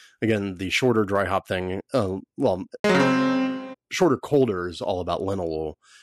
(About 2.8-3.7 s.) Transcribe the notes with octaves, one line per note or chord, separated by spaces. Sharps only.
G#3
F#3
C#3
C4